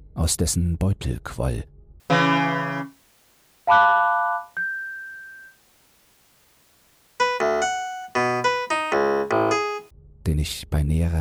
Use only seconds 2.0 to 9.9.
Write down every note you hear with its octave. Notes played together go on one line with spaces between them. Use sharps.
C#3 E3
F5 A5 B5 D6 F#6
G6
B4
D2
F#5
B2
B4
D#4
C#2
A1
G#4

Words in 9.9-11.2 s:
den ich bei näherer